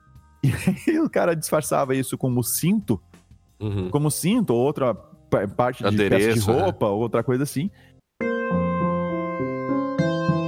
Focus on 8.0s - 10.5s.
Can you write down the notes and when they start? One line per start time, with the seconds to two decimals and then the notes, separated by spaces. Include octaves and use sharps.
8.20 A#3 C5
8.51 F2
8.80 F3
9.09 E4
9.39 C3
9.69 C#4
9.98 E3 C5
10.28 E3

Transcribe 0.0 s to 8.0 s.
E aí o cara disfarçava isso como cinto, uhum. como cinto, ou outra parte de Adereço, peça de roupa, né? outra coisa assim.